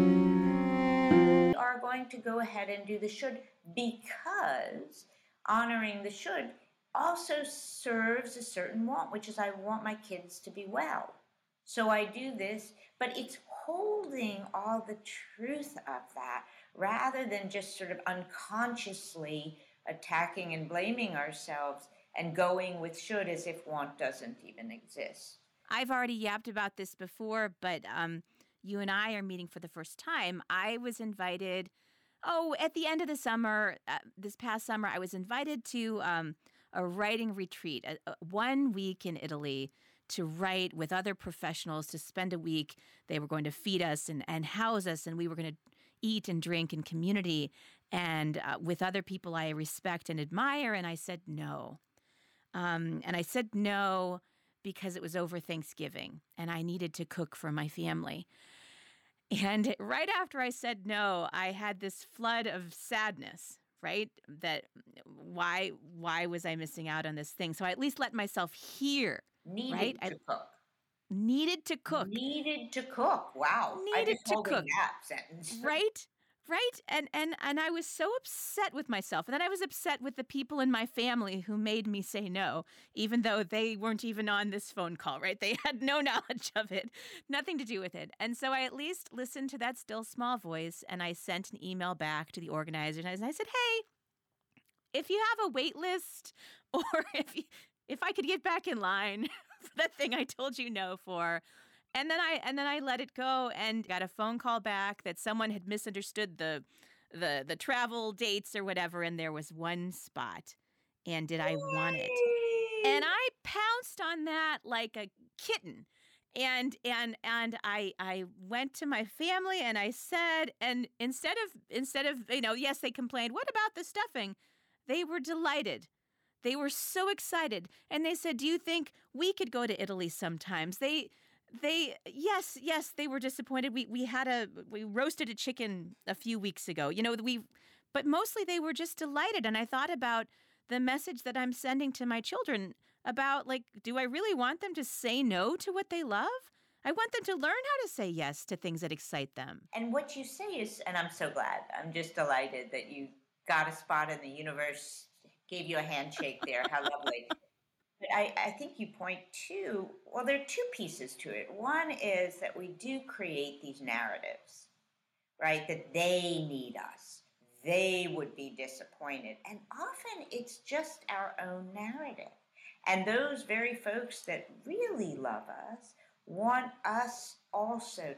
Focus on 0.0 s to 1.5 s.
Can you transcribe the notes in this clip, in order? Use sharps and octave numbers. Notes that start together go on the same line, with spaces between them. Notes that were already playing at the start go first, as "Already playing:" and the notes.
Already playing: F3 F#3 C#4
C4
F3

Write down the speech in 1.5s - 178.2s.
are going to go ahead and do the should, because honoring the should also serves a certain want, which is I want my kids to be well. So I do this, but it's holding all the truth of that rather than just sort of unconsciously attacking and blaming ourselves and going with should as if want doesn't even exist. I've already yapped about this before, but um, you and I are meeting for the first time. I was invited, oh, at the end of the summer, uh, this past summer, I was invited to um, a writing retreat, a, a one week in Italy to write with other professionals to spend a week. They were going to feed us and, and house us, and we were going to eat and drink in community and uh, with other people I respect and admire. And I said no. Um, and I said no because it was over Thanksgiving and I needed to cook for my family. And right after I said no, I had this flood of sadness, right? That why why was I missing out on this thing? So I at least let myself hear, Needed right? to I cook. needed to cook. Needed to cook. Wow. Needed to cook. that sentence. right right? And and and i was so upset with myself. And then i was upset with the people in my family who made me say no even though they weren't even on this phone call right? They had no knowledge of it. Nothing to do with it. And so i at least listened to that still small voice and i sent an email back to the organizers and i said hey if you have a wait list or if you, if i could get back in line for that thing i told you no for and then I and then I let it go and got a phone call back that someone had misunderstood the the the travel dates or whatever and there was one spot. And did I want it? And I pounced on that like a kitten. and and and I I went to my family and I said and instead of instead of you know yes they complained what about the stuffing they were delighted they were so excited and they said do you think we could go to Italy sometimes they they yes yes they were disappointed we we had a we roasted a chicken a few weeks ago you know we but mostly they were just delighted and I thought about the message that I'm sending to my children about like, do I really want them to say no to what they love? I want them to learn how to say yes to things that excite them. And what you say is, and I'm so glad, I'm just delighted that you got a spot in the universe, gave you a handshake there. How lovely. But I, I think you point to, well, there are two pieces to it. One is that we do create these narratives, right? That they need us, they would be disappointed. And often it's just our own narrative. And those very folks that really love us want us also